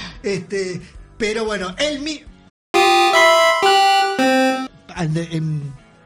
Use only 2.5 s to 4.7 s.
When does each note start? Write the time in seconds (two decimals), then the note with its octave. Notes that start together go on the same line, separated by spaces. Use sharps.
2.74 F4 G4 D#6
3.13 E5 B5 C6
3.63 G4 F#6
4.19 C4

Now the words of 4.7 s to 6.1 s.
en-